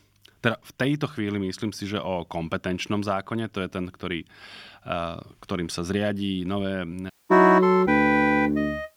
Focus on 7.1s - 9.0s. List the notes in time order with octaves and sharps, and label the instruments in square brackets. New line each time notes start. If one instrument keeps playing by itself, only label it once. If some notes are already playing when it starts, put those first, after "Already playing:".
[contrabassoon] F#3 [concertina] D#4 E4 F#4
[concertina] A4 C6
[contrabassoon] D2 [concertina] B4 G5
[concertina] D#5